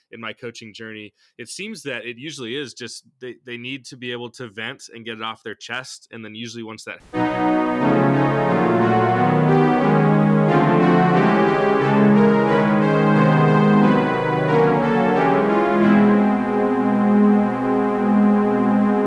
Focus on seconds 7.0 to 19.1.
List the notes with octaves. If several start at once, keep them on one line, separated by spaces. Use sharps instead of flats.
B2 F#3 B3 D#4
C#3 F3 A3 C#4 D#4
D#4
A#2 F#3 A3 F4
F#4
D#3 F#3 B3
G4
D#3 G#3 C#4
D3 F3 A3 C4 F4
F#4
E3 G#3 C#4 G4
G4
C#3 E3 G#3 A4
A#4
D#3 G#3 C#4 B4
C5
C3 D#3 G#3 B3 C5
C5
C3 D#3 F#3 B4
D3 F#3 A#3 C#4 A#4
A4
E3 G#3 C#4 G4
F4
B2 G#3 C4 E4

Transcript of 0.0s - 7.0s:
in my coaching journey, it seems that it usually is just they they need to be able to vent and get it off their chest, and then usually once that